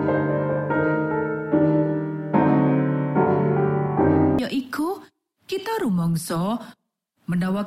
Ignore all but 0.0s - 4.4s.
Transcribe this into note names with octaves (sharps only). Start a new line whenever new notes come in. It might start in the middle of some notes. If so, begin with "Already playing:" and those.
Already playing: G2 D3 A3 D#4 A#4
C5
D5
C5
D#3 A3 D#4 A#4
A4
D#3 G3 D4
D3 F#3 C4 D#4
G2 D3 F#3 A3 F#4
G4
F#2 D#3 G3 C4 D#4 G4